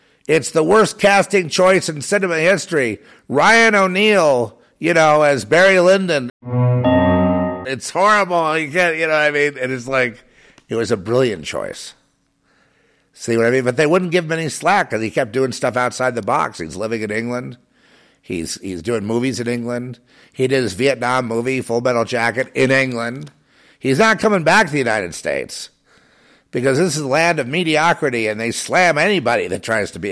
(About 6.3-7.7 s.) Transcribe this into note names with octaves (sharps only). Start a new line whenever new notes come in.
B2
F#2 C4 D#5 A5